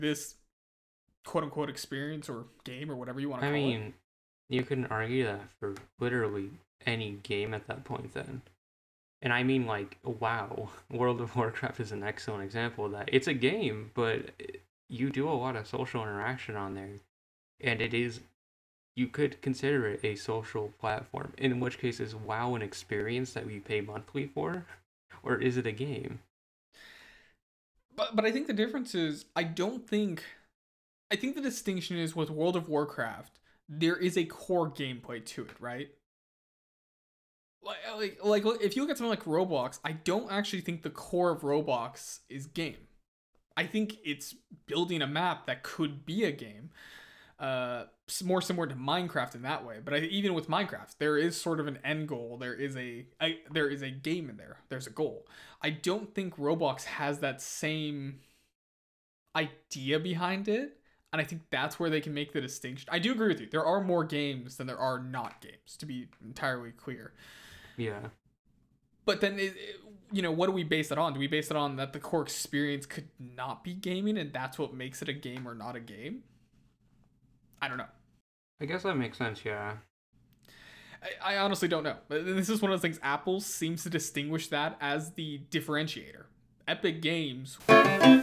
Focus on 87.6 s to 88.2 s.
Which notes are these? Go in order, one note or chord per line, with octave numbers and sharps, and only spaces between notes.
A3 C#4 F4
G3
C4 E4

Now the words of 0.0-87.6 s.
this quote unquote experience or game or whatever you want to call it? I call mean, it. you can argue that for literally any game at that point then. And I mean like wow, World of Warcraft is an excellent example of that. It's a game, but you do a lot of social interaction on there. And it is you could consider it a social platform. In which case is WoW an experience that we pay monthly for? Or is it a game? But but I think the difference is I don't think I think the distinction is with World of Warcraft, there is a core gameplay to it, right? Like, like, if you look at something like Roblox, I don't actually think the core of Roblox is game. I think it's building a map that could be a game, uh, more similar to Minecraft in that way. But I, even with Minecraft, there is sort of an end goal. There is a, I, there is a game in there. There's a goal. I don't think Roblox has that same idea behind it. And I think that's where they can make the distinction. I do agree with you. There are more games than there are not games, to be entirely clear. Yeah. But then, it, it- you know, what do we base it on? Do we base it on that the core experience could not be gaming and that's what makes it a game or not a game? I don't know. I guess that makes sense, yeah. I, I honestly don't know. This is one of those things Apple seems to distinguish that as the differentiator. Epic Games